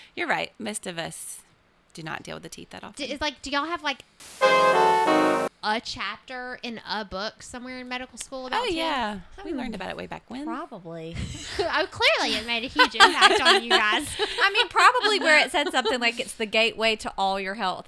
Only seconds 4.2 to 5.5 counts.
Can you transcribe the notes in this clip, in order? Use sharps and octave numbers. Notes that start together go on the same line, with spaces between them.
F#2 E3 G#3 G#4 C5
F#4 A4
G#2 D#3 F#3 A3 C4 D#4 F#4